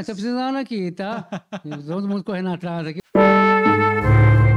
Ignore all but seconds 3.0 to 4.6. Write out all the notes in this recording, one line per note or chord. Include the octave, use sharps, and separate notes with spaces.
G3 A4
G#2
C#2 A2 C5